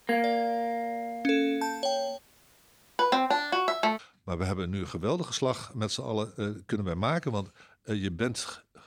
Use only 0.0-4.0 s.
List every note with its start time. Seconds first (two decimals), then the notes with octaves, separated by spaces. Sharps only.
0.09 A#3 G#6
0.24 D5
1.25 C#4 A4
1.61 A5 G6
1.83 C#5 G5
2.99 B4
3.12 C4
3.30 D4
3.52 F#4
3.68 E5
3.83 A3